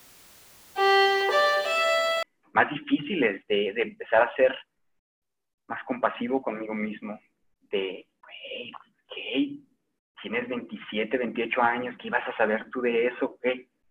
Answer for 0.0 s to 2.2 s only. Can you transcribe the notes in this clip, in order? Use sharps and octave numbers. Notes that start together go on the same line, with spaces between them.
G4
D5
E5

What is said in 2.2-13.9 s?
más difíciles de, empezar a ser más compasivo conmigo mismo. De, hey. Tienes 27, 28 años, ¿qué ibas a saber tú de eso? ¿Qué?